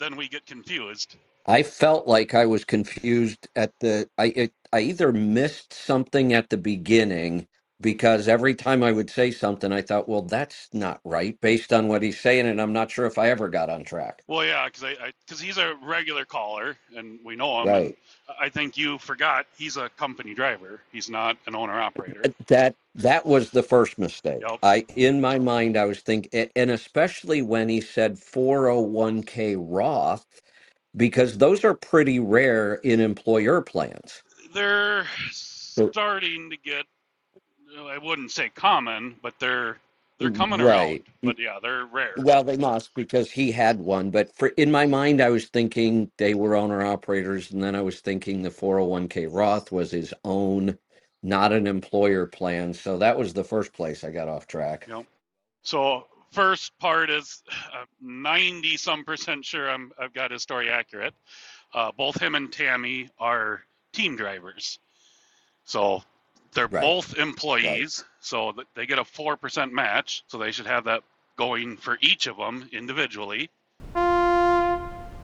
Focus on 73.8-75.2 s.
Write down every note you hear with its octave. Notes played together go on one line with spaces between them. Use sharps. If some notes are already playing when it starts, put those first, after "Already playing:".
F4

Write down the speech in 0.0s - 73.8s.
then we get confused. I felt like I was confused at the. I, it, I either missed something at the beginning because every time I would say something, I thought, well, that's not right based on what he's saying, and I'm not sure if I ever got on track. Well, yeah, because I, I, cause he's a regular caller and we know him, and Right. I think you forgot he's a company driver. He's not an owner operator. that that was the first mistake Yep. i in my mind i was thinking and especially when he said 401k roth because those are pretty rare in employer plans They're So- starting to get, I wouldn't say common, but they're they're mm, coming around. right But yeah, they're rare. well they must because he had one but for in my mind i was thinking they were owner operators and then i was thinking the 401k roth was his own not an employer plan so that was the first place i got off track Yep. So first part is ninety some percent sure I'm I've got his story accurate. Uh, both him and Tammy are team drivers, so they're right both employees. So th- they get a four percent match. So they should have that going for each of them individually,